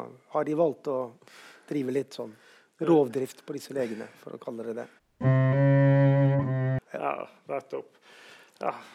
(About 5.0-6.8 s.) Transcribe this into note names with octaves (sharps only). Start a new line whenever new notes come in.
C3
C#3
C3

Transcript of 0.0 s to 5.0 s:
har de valgt å drive litt sånn rovdrift på disse legene, for å kalle det det.